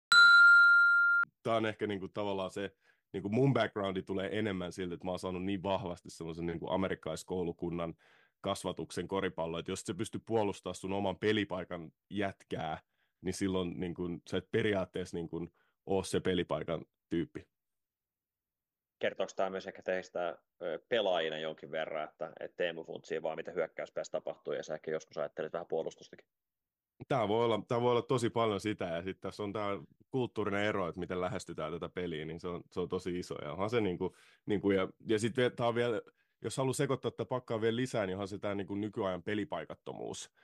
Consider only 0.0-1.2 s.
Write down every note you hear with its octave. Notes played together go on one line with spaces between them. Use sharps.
F6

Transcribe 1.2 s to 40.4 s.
tää on ehkä niin kuin, tavallaan se, niin kuin mun backgroundi tulee enemmän siltä, että mä oon saanut niin vahvasti semmoisen niin amerikkalaiskoulukunnan kasvatuksen koripallo, että jos se pystyy puolustamaan sun oman pelipaikan jätkää, niin silloin niin kuin, sä et periaatteessa niin kuin, ole se pelipaikan tyyppi. Kertooko tämä myös ehkä teistä pelaajina jonkin verran, että, että Teemu funtsii vaan mitä hyökkäyspäässä tapahtuu ja sä ehkä joskus ajattelet vähän puolustustakin? Tämä voi, olla, tämä voi olla tosi paljon sitä, ja sitten tässä on tämä kulttuurinen ero, että miten lähestytään tätä peliä, niin se on, se on tosi iso. Ja, onhan se niin kuin, niin kuin, ja, ja sitten tämä on vielä, jos haluaa sekoittaa tätä pakkaa vielä lisää, niin onhan se tämä niin kuin nykyajan pelipaikattomuus.